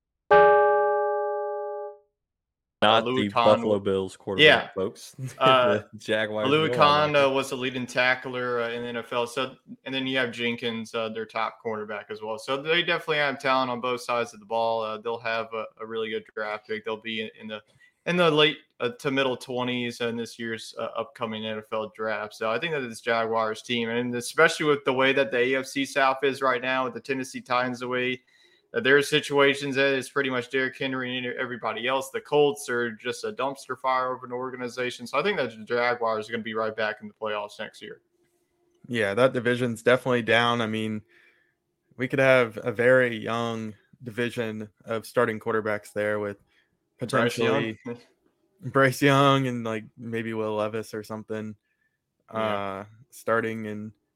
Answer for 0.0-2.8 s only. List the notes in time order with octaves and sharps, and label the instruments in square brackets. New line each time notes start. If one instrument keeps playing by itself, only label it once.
[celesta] G#4 D5 G#5 D6 G6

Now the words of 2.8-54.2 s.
Not Louis the Kahn- Buffalo Bills quarterback, Yeah. folks. Uh, Jaguars. Louis Kahn uh, was the leading tackler uh, in the NFL. So, and then you have Jenkins, uh, their top cornerback as well. So they definitely have talent on both sides of the ball. Uh, they'll have a, a really good draft pick. They'll be in, in the in the late uh, to middle twenties in this year's uh, upcoming NFL draft. So I think that this Jaguars team, and especially with the way that the AFC South is right now, with the Tennessee Titans away, way that there are situations that it's pretty much Derrick Henry and everybody else. The Colts are just a dumpster fire of an organization. So I think that the Jaguars are going to be right back in the playoffs next year. Yeah, that division's definitely down. I mean, we could have a very young division of starting quarterbacks there with Bryce Young. potentially Bryce Young and like maybe Will Levis or something Yeah. uh starting in